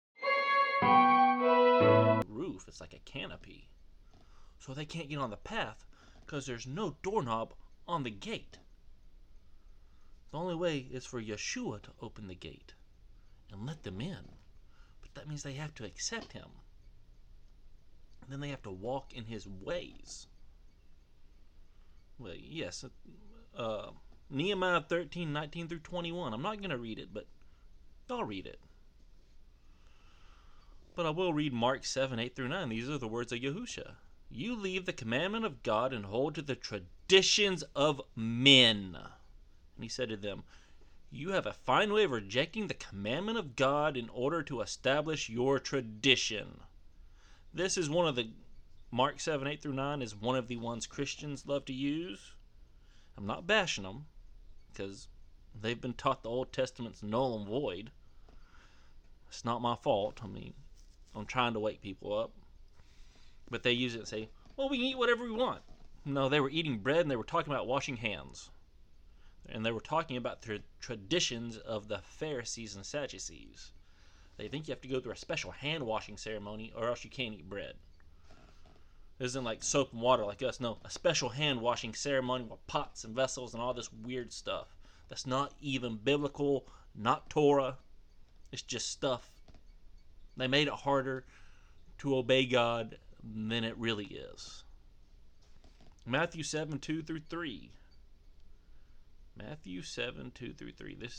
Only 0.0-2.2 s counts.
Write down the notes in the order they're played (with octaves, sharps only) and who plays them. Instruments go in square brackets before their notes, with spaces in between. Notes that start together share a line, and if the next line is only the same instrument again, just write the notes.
[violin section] C#5 C7
[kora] B3 [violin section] G5 C#6
[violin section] B4 E5
[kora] A2